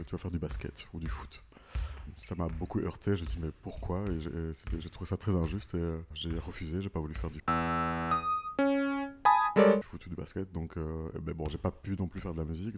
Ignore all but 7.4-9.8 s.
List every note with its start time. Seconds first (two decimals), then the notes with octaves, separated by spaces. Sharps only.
7.48 E2 E6
8.11 D#6
8.59 C#4
9.25 G#5 A5 B5 D#6
9.56 G3 G#3 A4 A#4 C#5 D5